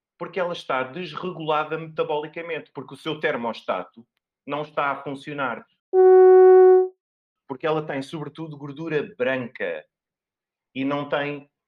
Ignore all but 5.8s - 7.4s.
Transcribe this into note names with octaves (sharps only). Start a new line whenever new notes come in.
F#4